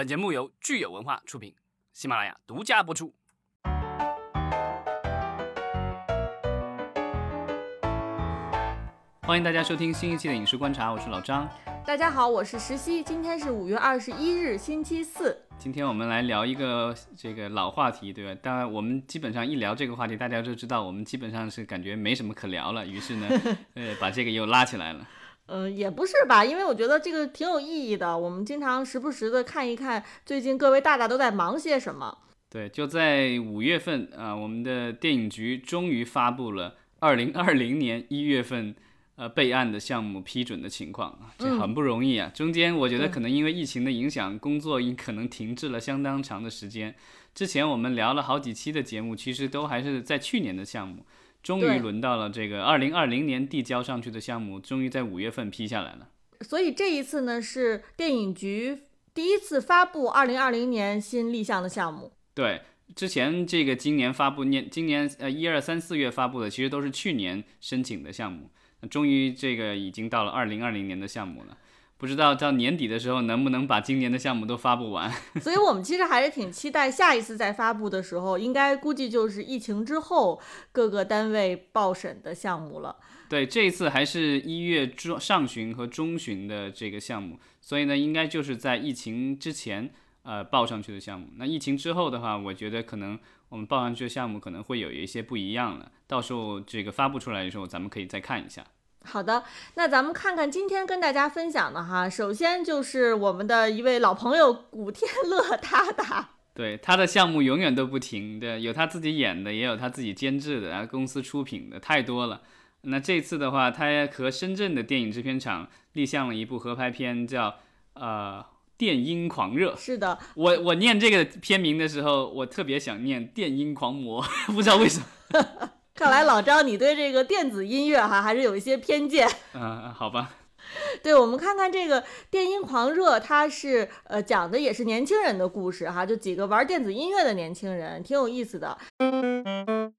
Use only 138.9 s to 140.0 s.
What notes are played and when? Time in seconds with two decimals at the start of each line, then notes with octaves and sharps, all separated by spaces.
139.00 C4
139.12 C4
139.22 B3
139.45 G3
139.67 A3